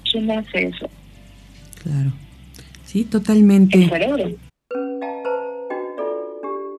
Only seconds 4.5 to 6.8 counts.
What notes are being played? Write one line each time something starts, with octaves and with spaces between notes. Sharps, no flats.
C#4 B4
D#5 F5 G5 A5 A#5
B4 C5 E5 A5 A#5
D4 D#4 F#4 D#5 G5
D4 D#4 F4 A4 D5 E5
D4 G4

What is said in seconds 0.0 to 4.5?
¿Quién hace eso? Claro. Sí, totalmente. El cerebro.